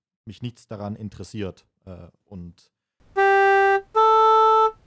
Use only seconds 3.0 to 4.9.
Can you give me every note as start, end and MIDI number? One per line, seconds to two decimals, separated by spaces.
3.17 3.76 67
3.96 4.66 69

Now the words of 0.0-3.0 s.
mich nichts daran interessiert. Äh, und